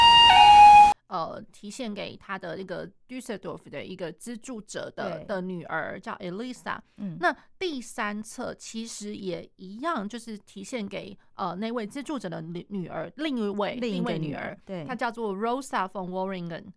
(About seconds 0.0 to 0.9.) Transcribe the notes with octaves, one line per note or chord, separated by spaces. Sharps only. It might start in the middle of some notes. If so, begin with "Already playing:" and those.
Already playing: A#5
F#5
G#5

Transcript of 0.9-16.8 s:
呃，提献给他的那个 Dusseldorf 的一个资助者的的女儿叫 Elisa。嗯，那第三册其实也一样，就是提献给呃那位资助者的女女儿，另一位另一位女儿，对，她叫做 Rosa von Warringen。